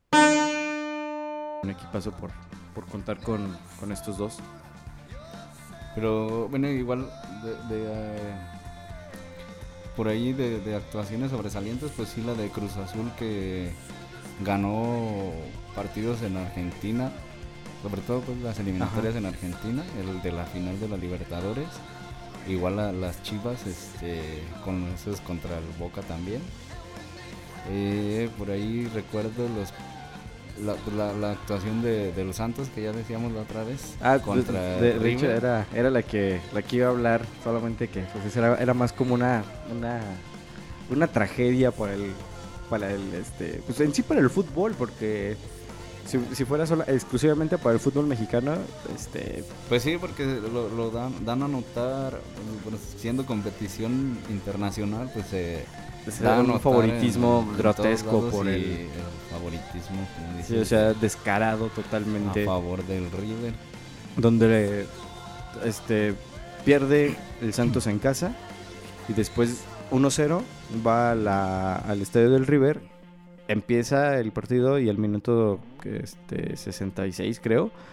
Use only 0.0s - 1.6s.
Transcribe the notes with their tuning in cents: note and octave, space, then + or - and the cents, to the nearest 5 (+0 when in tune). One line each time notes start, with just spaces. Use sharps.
D4 +40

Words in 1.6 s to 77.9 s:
un equipazo por, por contar con, con estos dos. Pero bueno, igual de, de, eh, por ahí de, de actuaciones sobresalientes, pues sí la de Cruz Azul que ganó partidos en Argentina, sobre todo pues las eliminatorias en Argentina, el de la final de la Libertadores, igual a las Chivas, este, con esos contra el Boca también. Eh, por ahí recuerdo los la, la- la actuación de, de los Santos que ya decíamos la otra vez Ah, contra de, de hecho River. era, era la que la que iba a hablar, solamente que pues, era, era más como una, una una tragedia para el para el este pues en sí para el fútbol porque si, si fuera sola, exclusivamente para el fútbol mexicano, este Pues sí, porque lo, lo dan, dan a notar, siendo competición internacional, pues se se da a da un favoritismo en- en grotesco lados por y el favoritismo, como sí, dices, o sea, descarado a totalmente. favor del River. donde este pierde el Santos en casa y después 1-0 va a la- al estadio del River empieza el partido y al minuto este 66 creo